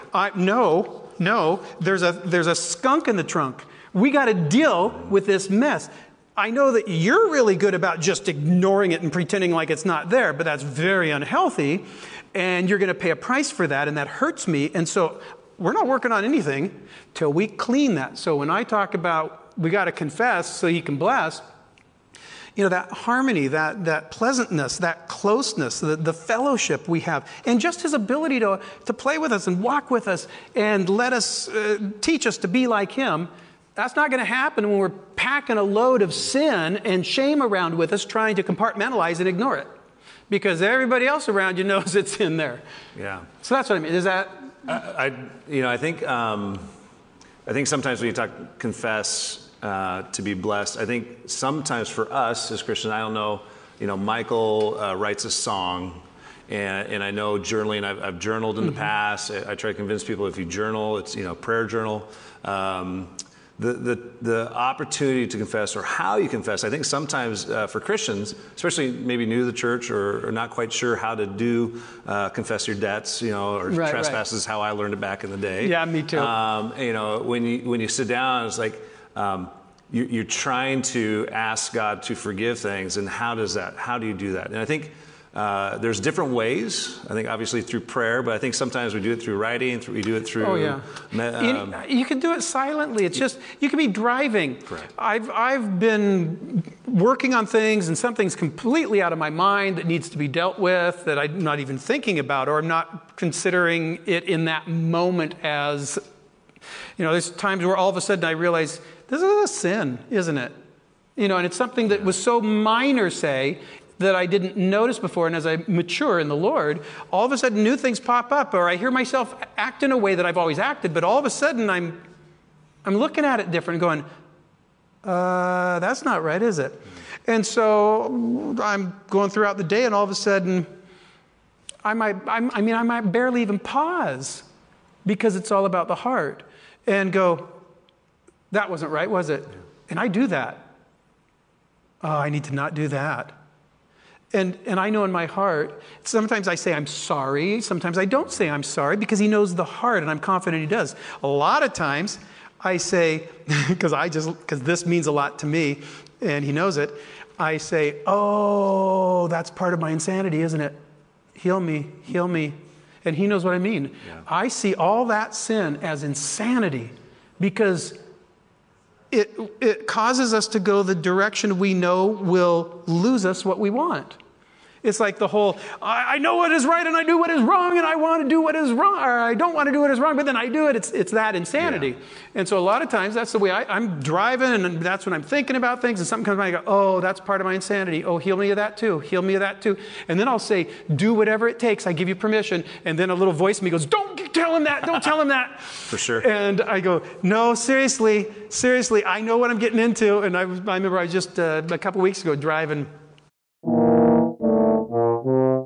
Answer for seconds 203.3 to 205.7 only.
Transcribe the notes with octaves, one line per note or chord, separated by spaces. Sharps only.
A#2 D#3 E3 A#3
G1 A2 A3 A#3 D#4 D5
A#2
C3